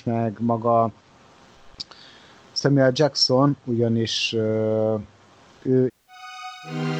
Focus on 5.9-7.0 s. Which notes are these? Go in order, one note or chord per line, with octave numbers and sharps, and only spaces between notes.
F#5 D#6
D#3 B3 G4 C6 F6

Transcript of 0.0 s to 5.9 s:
meg maga Samuel Jackson, ugyanis ő